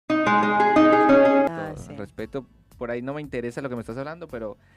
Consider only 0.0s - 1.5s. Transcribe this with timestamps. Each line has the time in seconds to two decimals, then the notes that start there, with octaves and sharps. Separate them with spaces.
0.10 D#4
0.26 G#3
0.43 G#3
0.60 G#4
0.76 D#4
0.92 G#4
1.09 C#4
1.25 G#4